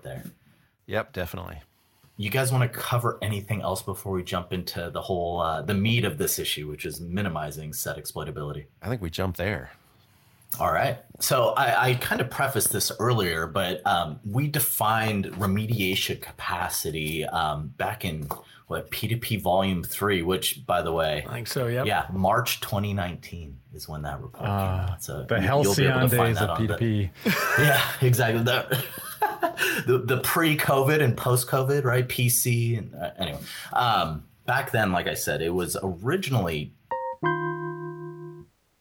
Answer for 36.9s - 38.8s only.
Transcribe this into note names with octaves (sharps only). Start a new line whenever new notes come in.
C5 A#5
D#3 F4 B5 C6 G6